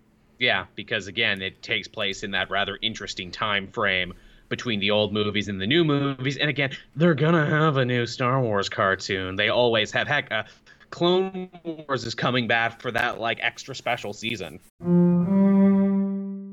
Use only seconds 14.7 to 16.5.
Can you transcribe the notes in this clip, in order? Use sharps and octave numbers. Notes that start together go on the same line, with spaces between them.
F3
G3